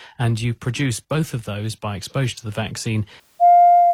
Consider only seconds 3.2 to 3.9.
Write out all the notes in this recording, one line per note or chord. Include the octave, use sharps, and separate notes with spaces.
F5